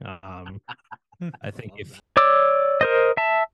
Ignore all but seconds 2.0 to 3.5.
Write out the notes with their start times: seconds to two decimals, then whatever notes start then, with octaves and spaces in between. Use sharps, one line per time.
2.17 C#5 D5 D6 E6
2.81 A#4 C5 D#5
3.17 E5 A5